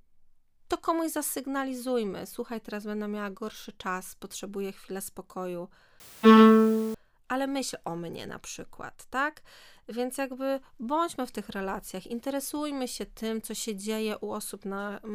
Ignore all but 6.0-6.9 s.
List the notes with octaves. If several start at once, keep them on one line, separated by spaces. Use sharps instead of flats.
A3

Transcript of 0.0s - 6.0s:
to komuś zasygnalizujmy: Słuchaj, teraz będę miała gorszy czas, potrzebuję chwilę spokoju,